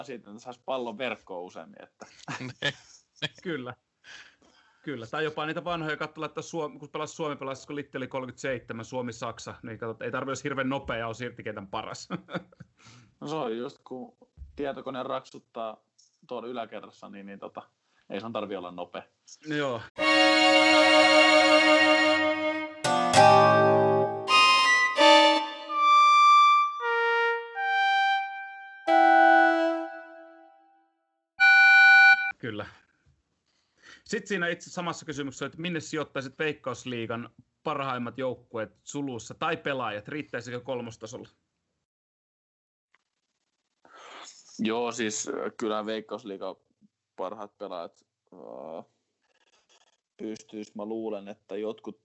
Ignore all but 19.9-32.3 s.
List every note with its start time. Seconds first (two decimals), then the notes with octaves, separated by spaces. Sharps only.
20.02 D#4 C#5 F#5 F6
22.84 F3 B3 D4
23.14 A2 D#3 C#4 G4
24.29 A#5 C6 D#6
24.66 B6
24.97 D#4 D5 A5
25.71 D6
26.83 A#4
27.57 G5
28.88 E4 F#5 G5
31.40 G5 F#6